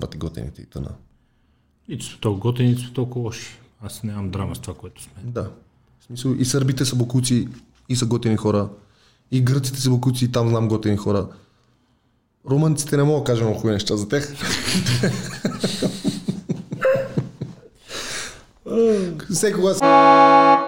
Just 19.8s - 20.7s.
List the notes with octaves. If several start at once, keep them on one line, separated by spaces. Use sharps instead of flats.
E3 C#4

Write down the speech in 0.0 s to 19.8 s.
батиготените и тъна. Нито толкова готини, нито толкова лоши. Аз нямам драма с това, което сме. Да. В смисъл и сърбите са бокуци и са готини хора. И гръците са бокуци и там знам готини хора. Румънците не мога да кажа много хубави неща за тях. Все когато